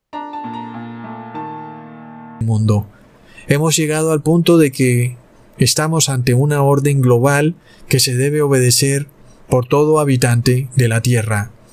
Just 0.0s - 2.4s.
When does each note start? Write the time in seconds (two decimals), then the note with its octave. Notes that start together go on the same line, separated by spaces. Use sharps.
0.13 D4 A#5
0.33 A5
0.44 A#2
0.54 A#5
0.74 A#2
1.04 A3
1.34 D#3 A5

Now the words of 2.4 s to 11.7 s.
mundo. Hemos llegado al punto de que estamos ante una orden global que se debe obedecer por todo habitante de la tierra,